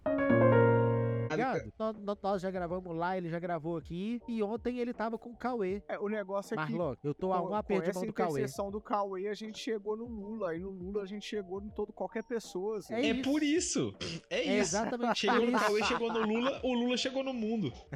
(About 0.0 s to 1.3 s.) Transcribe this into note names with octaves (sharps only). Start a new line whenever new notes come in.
C#4 D#5
C#5
A#2 C#5
C5
A#4